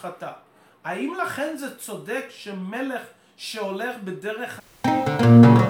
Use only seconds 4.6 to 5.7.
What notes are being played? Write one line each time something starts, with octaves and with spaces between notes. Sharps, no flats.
C4 D#4
D3
A#2 A#3
A#2 C#3 F#3
D2 F#3